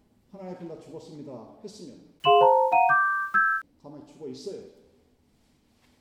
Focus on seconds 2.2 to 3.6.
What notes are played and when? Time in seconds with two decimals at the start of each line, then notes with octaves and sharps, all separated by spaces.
2.24 G#4 F5 C6 E7 F#7
2.41 C5 A5 A#5
2.72 F5 F#5 A#5 D#7
2.89 D6 G6
3.34 E6 G6 G#6